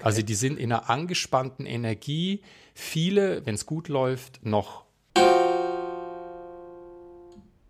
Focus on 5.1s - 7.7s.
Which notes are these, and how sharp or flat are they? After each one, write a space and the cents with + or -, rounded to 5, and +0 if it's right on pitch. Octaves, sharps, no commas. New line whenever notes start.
F3 +0 F#4 +0 G5 -5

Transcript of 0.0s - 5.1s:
Also die sind in einer angespannten Energie. Viele, wenn es gut läuft, noch